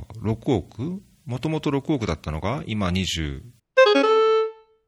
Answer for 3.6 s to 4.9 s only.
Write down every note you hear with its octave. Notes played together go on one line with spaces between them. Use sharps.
C5
G#4
C#4
A4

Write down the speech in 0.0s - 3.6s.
6億？もともと6億だったのが、今26